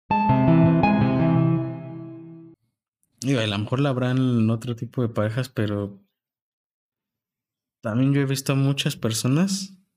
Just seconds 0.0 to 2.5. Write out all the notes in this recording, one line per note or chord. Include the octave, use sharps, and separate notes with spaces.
G#3 A5
C3
E3
C3
G#3 G#5
C3
E3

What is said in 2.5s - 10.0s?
digo, a lo mejor la habrán otro tipo de parejas, pero también yo he visto muchas personas,